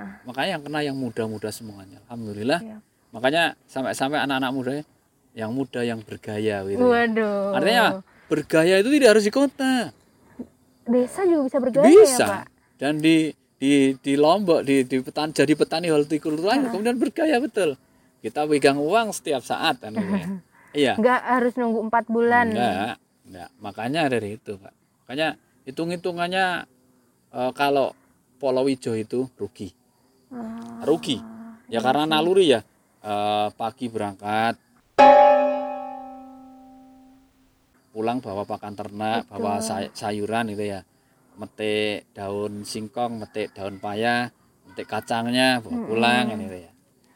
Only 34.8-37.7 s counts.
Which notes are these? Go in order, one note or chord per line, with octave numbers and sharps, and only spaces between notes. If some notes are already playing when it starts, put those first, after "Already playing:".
C4 C#5 D5 G#5